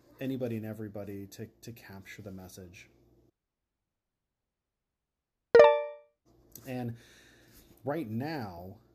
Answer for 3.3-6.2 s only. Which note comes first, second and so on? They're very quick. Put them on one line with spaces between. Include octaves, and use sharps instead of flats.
A#4 D5 A5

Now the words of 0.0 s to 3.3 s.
anybody and everybody to, to capture the message.